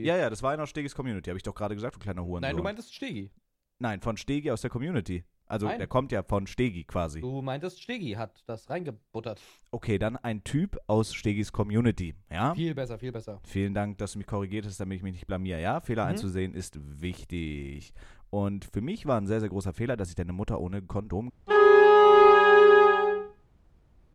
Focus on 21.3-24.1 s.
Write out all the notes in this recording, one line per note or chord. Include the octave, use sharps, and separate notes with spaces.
G3 G4 G#4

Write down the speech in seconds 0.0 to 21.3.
Ja, ja, das war einer aus Stegis Community, habe ich doch gerade gesagt, du kleiner Hurensohn. Nein, du meintest Stegi. Nein, von Stegi aus der Community. Also Nein. der kommt ja von Stegi quasi. Du meintest Stegi hat das reingebuttert. Okay, dann ein Typ aus Stegis Community, ja? Viel besser, viel besser. Vielen Dank, dass du mich korrigiert hast, damit ich mich nicht blamier. Ja, Fehler Mhm. einzusehen ist wichtig. Und für mich war ein sehr, sehr großer Fehler, dass ich deine Mutter ohne Kondom